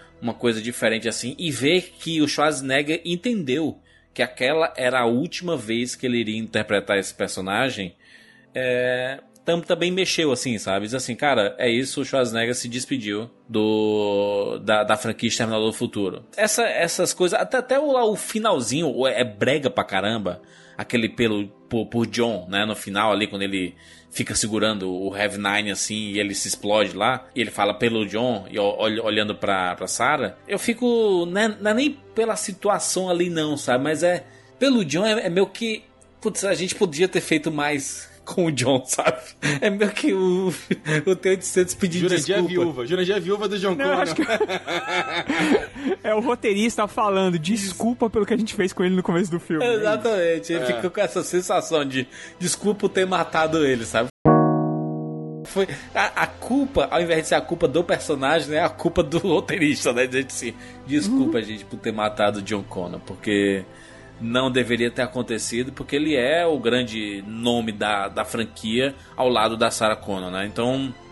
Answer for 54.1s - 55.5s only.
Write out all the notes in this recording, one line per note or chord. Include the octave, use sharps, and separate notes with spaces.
D#3 A#3 F#4 C#5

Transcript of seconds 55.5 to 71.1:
Foi a, a culpa, ao invés de ser a culpa do personagem, é a culpa do roteirista, né? Dizer assim, desculpa, gente, por ter matado o John Connor, porque não deveria ter acontecido, porque ele é o grande nome da, da franquia ao lado da Sarah Connor, né? Então,